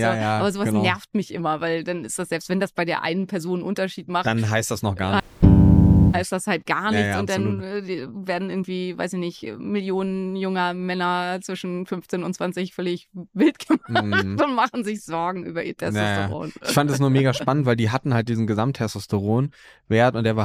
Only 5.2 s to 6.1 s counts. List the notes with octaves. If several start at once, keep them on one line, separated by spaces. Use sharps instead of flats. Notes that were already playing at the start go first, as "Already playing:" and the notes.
A#1 E2 G2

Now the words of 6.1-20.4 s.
heißt das halt gar Ja, nichts ja, und dann absolut. äh, werden irgendwie, weiß ich nicht, Millionen junger Männer zwischen 15 und 20 völlig wild gemacht Mhm. und machen sich Sorgen über ihr Testosteron. Ich fand es nur mega spannend, weil die hatten halt diesen Gesamttestosteron-Wert und der war